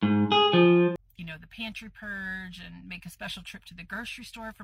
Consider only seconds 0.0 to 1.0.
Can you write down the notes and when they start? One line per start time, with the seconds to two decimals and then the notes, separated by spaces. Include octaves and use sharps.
0.03 G#2
0.32 G#4
0.53 F3